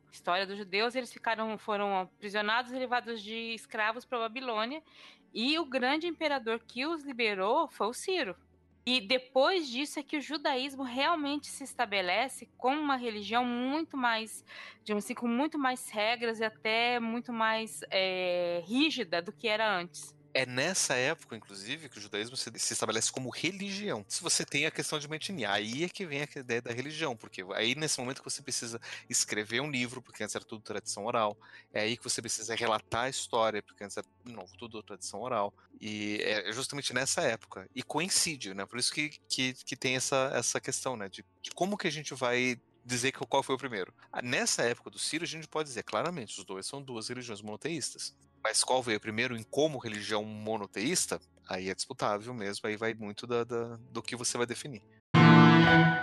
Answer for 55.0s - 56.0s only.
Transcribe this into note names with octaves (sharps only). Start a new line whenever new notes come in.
A#2 D3 E3
F#5 F#6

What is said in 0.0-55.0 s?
História dos judeus, eles ficaram foram aprisionados e levados de escravos para a Babilônia, e o grande imperador que os liberou foi o Ciro. E depois disso é que o judaísmo realmente se estabelece como uma religião muito mais, digamos assim, com muito mais regras e até muito mais é, rígida do que era antes. É nessa época, inclusive, que o judaísmo se, se, estabelece como religião. Se você tem a questão de mentirinha, aí é que vem a ideia da religião, porque aí nesse momento que você precisa escrever um livro, porque antes era tudo tradição oral. É aí que você precisa relatar a história, porque antes era, novo, tudo tradição oral. E é justamente nessa época. E coincide, né? Por isso que, que, que tem essa, essa questão, né? De, de como que a gente vai dizer qual foi o primeiro. Nessa época do Ciro, a gente pode dizer claramente, os dois são duas religiões monoteístas. Mas qual veio primeiro em como religião monoteísta? Aí é disputável mesmo, aí vai muito da, da, do que você vai definir.